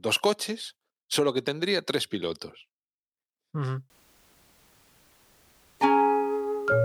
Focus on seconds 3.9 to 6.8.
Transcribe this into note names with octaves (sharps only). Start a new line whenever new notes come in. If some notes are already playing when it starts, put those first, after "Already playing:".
C#4 G#4 G#5 A#5
A#2 C#5 F6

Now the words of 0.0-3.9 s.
dos coches, solo que tendría tres pilotos. Uh -huh.